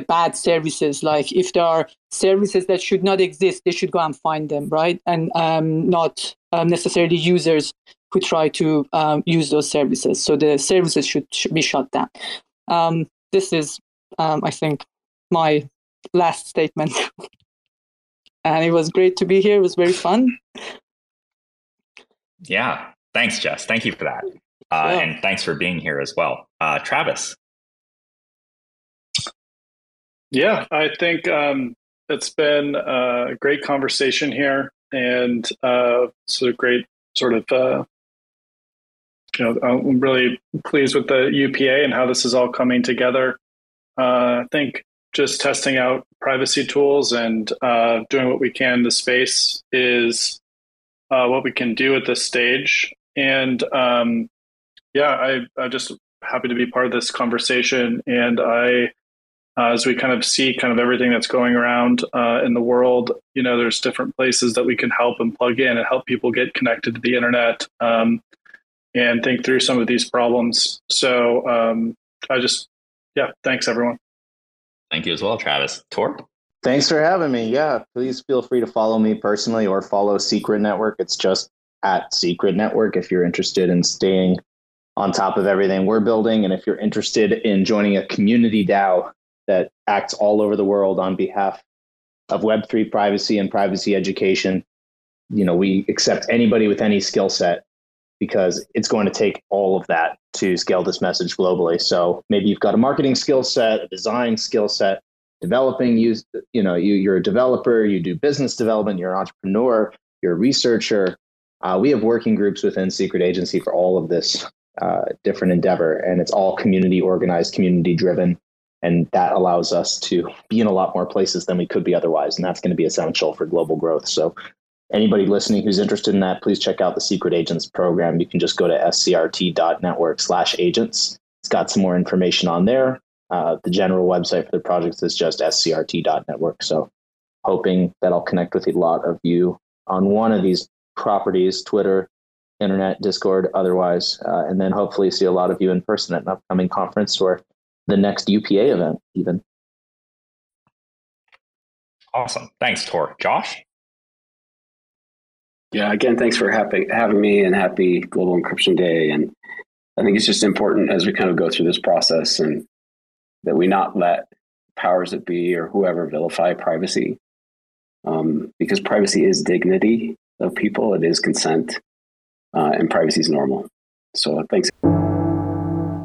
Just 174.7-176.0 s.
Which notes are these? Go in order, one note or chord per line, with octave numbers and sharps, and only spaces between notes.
G1 E3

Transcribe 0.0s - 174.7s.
bad services like if there are services that should not exist they should go and find them right and um, not um, necessarily users who try to um, use those services. So the services should, should be shut down. Um, this is, um, I think, my last statement. and it was great to be here. It was very fun. Yeah. Thanks, Jess. Thank you for that. Uh, yeah. And thanks for being here as well. Uh, Travis. Yeah, I think um, it's been a great conversation here and uh, it's a great sort of uh, you know I'm really pleased with the UPA and how this is all coming together. Uh, I think just testing out privacy tools and uh, doing what we can in the space is uh, what we can do at this stage. And um, yeah, I, I'm just happy to be part of this conversation. And I uh, as we kind of see kind of everything that's going around uh, in the world, you know, there's different places that we can help and plug in and help people get connected to the internet um, and think through some of these problems. So um, I just, yeah, thanks everyone. Thank you as well, Travis. Tor? Thanks for having me. Yeah, please feel free to follow me personally or follow Secret Network. It's just at Secret Network if you're interested in staying on top of everything we're building. And if you're interested in joining a community DAO that acts all over the world on behalf of Web3 privacy and privacy education, you know, we accept anybody with any skill set because it's going to take all of that to scale this message globally. So maybe you've got a marketing skill set, a design skill set, developing use you know you, you're a developer you do business development you're an entrepreneur you're a researcher uh, we have working groups within secret agency for all of this uh, different endeavor and it's all community organized community driven and that allows us to be in a lot more places than we could be otherwise. And that's going to be essential for global growth. So anybody listening who's interested in that please check out the secret agents program. You can just go to scrt.network slash agents. It's got some more information on there. Uh, the general website for the project is just scrt.network. So, hoping that I'll connect with a lot of you on one of these properties Twitter, internet, Discord, otherwise, uh, and then hopefully see a lot of you in person at an upcoming conference or the next UPA event, even. Awesome. Thanks, Tor. Josh? Yeah, again, thanks for having, having me and happy Global Encryption Day. And I think it's just important as we kind of go through this process and that we not let powers that be or whoever vilify privacy um, because privacy is dignity of people it is consent uh, and privacy is normal so thanks